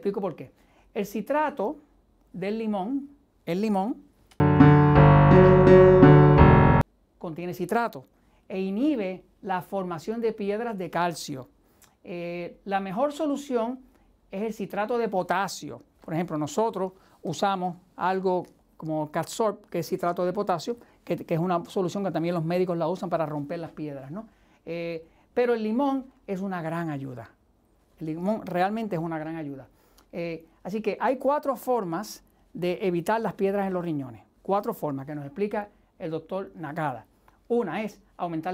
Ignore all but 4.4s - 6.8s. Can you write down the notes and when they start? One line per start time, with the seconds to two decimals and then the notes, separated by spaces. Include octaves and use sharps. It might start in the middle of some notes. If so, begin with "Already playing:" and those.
Already playing: F#2 D3
4.60 D3
4.95 G1
5.31 F#3
5.67 F#3
6.02 D3
6.38 E1